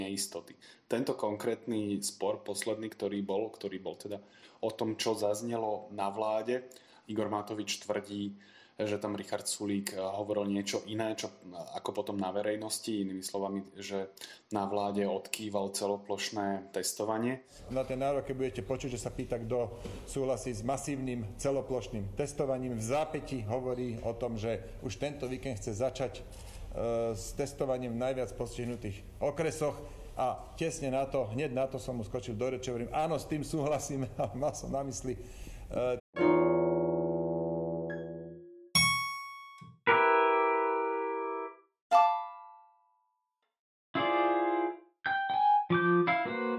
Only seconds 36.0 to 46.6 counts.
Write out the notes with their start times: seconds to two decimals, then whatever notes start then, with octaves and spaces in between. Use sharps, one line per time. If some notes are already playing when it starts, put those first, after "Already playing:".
36.16 E2 D#4 F4 C#5
37.90 G#6
38.75 C#6
39.87 E4 G4 A#4 B4
41.91 F5 A5 B5 D6
43.95 E4 F4 G#4 C5 D5
45.06 G5 G6
45.30 G5 G#5
45.70 F3 D6 G6
46.07 E4 F5
46.25 A#3 F#4 B4 C5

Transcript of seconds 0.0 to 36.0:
neistoty. Tento konkrétny spor posledný, ktorý bol, ktorý bol teda o tom, čo zaznelo na vláde, Igor Matovič tvrdí, že tam Richard Sulík eh, hovoril niečo iné, čo ako potom na verejnosti, inými slovami, že na vláde odkýval celoplošné testovanie. Na ten nárok, keď budete počuť, že sa pýta, kto súhlasí s masívnym celoplošným testovaním, v zápäti hovorí o tom, že už tento víkend chce začať eh, s testovaním v najviac postihnutých okresoch. A tesne na to, hneď na to som mu skočil do reče, hovorím, áno, s tým súhlasím, ale mal som na mysli uh,